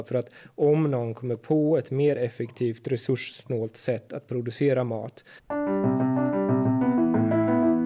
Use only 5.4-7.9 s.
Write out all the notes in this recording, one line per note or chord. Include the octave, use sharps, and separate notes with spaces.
D4
G3
C3
C3
D4
G3
C3
C3
B3
E3
A2
E4
B3
E3